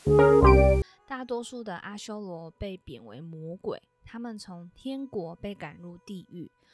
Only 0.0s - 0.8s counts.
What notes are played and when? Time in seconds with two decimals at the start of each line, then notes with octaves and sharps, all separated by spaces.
0.07 D2 G#4
0.19 C#4 A#4
0.42 C2 G4 C6 D7
0.55 D5